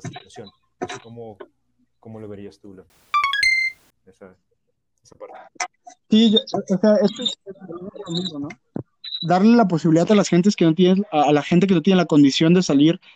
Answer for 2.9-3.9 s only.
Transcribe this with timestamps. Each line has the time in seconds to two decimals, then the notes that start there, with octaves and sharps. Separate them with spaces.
3.14 D6
3.24 C#6
3.33 G#6
3.43 C7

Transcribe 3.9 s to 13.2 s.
esa, esa parte. Sí, o sea, esto es lo mismo, ¿no? Darle la posibilidad a las gentes que no tienen, a la gente que no tiene la condición de salir